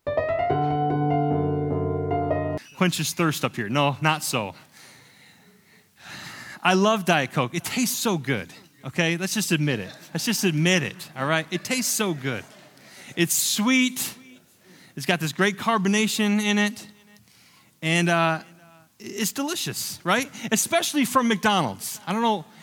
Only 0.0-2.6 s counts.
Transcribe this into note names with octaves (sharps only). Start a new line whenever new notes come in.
D5
D#5
E5
F5
D3 F#5
F#5
D3 F#5
F5
F#2
F#2
D3 F5
D#5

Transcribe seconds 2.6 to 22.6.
quench his thirst up here. No, not so. I love Diet Coke. It tastes so good, okay? Let's just admit it. Let's just admit it, all right? It tastes so good. It's sweet, it's got this great carbonation in it, and uh, it's delicious, right? Especially from McDonald's. I don't know,